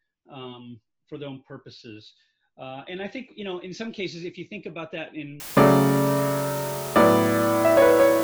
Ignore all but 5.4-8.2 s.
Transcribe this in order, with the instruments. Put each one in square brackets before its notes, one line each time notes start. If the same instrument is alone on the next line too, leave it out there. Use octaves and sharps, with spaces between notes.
[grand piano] C#3 F#3 A3 D5
A2 F#3 B3 D5
E5
C#5
B4
C#5